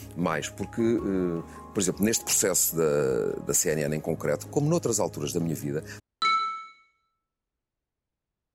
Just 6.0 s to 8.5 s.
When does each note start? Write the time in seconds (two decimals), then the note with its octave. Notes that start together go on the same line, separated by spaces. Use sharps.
6.22 E6 C#7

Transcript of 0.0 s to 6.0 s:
mais, porque por exemplo, neste processo da, da CNN em concreto, como noutras alturas da minha vida,